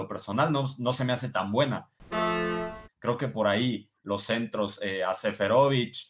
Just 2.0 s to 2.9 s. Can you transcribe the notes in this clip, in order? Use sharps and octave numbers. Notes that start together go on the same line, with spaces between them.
F3 A3